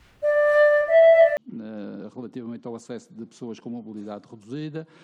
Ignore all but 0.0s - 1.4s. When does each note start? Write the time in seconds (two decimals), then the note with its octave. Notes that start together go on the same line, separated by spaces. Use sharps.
0.23 D5
0.88 E5
1.11 E5
1.20 D5